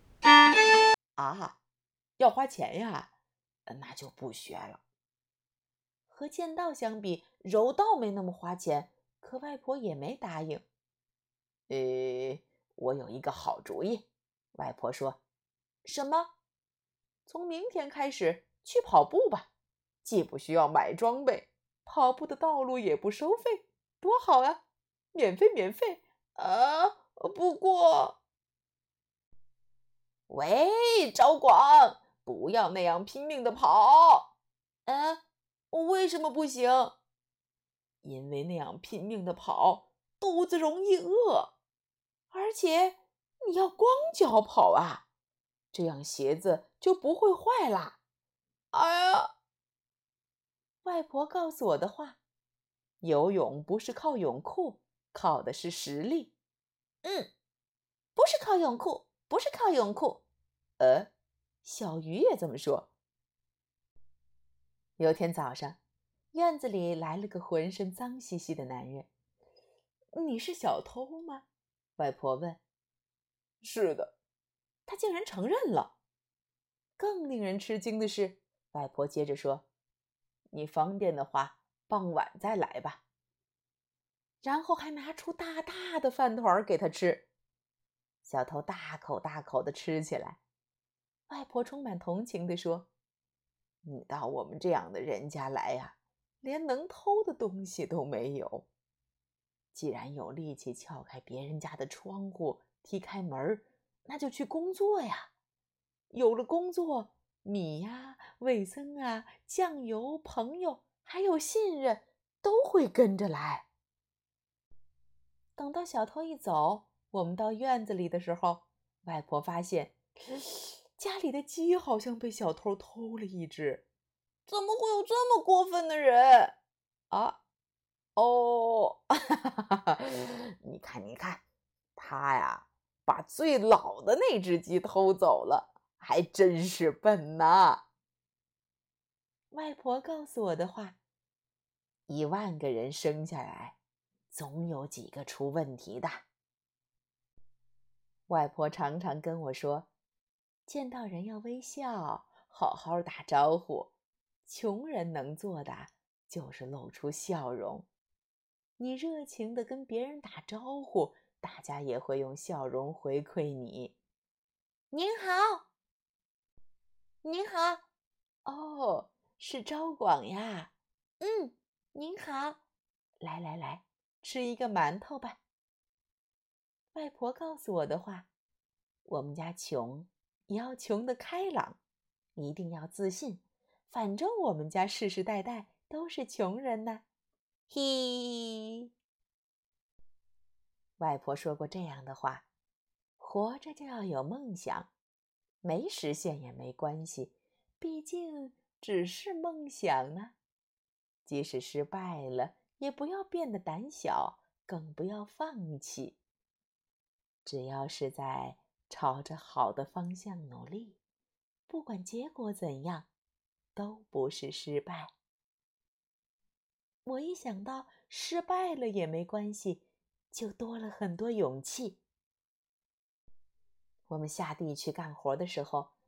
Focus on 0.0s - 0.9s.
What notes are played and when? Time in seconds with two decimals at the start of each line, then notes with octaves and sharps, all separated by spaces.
0.24 D4 A#5
0.54 A4 A5